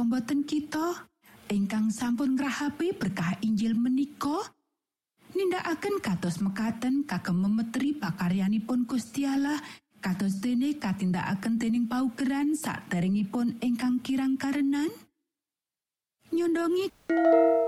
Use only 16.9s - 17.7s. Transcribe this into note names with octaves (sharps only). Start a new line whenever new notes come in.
E4
F5
E5
A#4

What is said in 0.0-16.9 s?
boten kita ingkang sampun ngrahapi berkah Injil menika nindakaken kados mekaten kagem memetri pakaryanipun Gusti Allah kados dene katindakaken dening paugeran saderengipun ingkang kirang karenan nyondongi